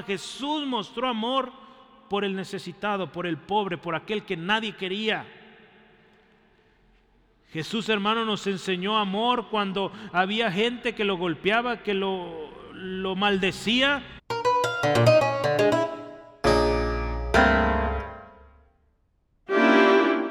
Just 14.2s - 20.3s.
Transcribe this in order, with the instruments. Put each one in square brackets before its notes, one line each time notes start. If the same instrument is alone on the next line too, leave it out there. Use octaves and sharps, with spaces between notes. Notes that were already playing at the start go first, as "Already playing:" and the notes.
[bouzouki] A#4
B4
F5
D3
A#2
D#4
C#4
D3
G#3
E4
[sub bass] A#1 [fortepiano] A#2 D4 [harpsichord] C#3 D#4
[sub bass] C#2 [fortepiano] G2 [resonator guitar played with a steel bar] A3 A#3 C4
[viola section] A#3 C#4 D4 E4 F4 G4